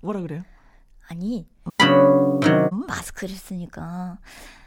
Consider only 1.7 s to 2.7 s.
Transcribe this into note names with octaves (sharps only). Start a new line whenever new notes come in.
C#3 F#3 B3 D4 B5
C3 D#3 F#3